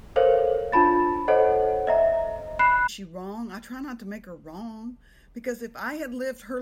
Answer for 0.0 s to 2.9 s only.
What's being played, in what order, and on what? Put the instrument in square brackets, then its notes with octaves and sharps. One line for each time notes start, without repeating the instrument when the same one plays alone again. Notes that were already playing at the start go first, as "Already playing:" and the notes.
[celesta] A4 A#4 C5 C#5 F5
D4 F4 A5 B5 A6
A4 C5 C#5 D#5 F#5
D#5 E5 A#5
B5 F#6 C7